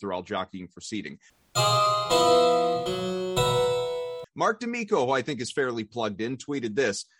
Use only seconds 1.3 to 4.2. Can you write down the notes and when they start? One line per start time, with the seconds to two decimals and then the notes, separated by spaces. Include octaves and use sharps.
1.55 G4 G#4 C5 D#5 F5
2.10 F3 B3 E4 F4 B4 E5
2.86 F#3
3.37 B4 E5 F#5 A#5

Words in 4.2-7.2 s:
Marc D'Amico, who I think is fairly plugged in, tweeted this.